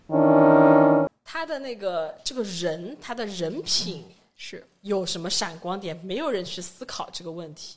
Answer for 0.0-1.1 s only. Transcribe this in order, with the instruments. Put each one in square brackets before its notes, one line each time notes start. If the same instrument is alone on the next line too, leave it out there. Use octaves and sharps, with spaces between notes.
[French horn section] D#3 E3 C#4 D4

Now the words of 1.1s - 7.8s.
他的那个这个人他的人品是有什么闪光点，没有人去思考这个问题。